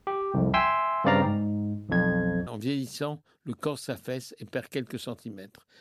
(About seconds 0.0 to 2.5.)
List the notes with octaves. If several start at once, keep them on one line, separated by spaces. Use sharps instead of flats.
G4
C2 F2
E5 G5 G#5 C6 E6
G2 C#3 C4 D5 F5 A#5
G#2
B1 F2 G#6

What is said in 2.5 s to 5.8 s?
En vieillissant, le corps s'affaisse et perd quelques centimètres.